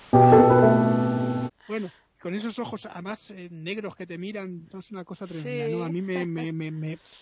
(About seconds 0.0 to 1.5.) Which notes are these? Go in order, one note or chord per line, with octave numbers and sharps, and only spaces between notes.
B2 G4
A4
B2
B4
A3